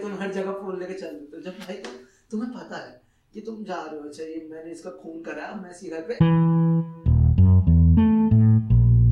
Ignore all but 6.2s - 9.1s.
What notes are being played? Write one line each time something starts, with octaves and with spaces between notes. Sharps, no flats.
E3
D#1
F#2
E2
A3
A2
A#1